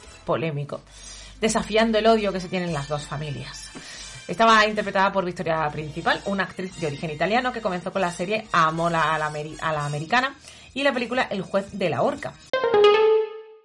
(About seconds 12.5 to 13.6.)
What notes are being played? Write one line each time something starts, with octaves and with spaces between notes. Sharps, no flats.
C5
A#4
G#4
G#4
A4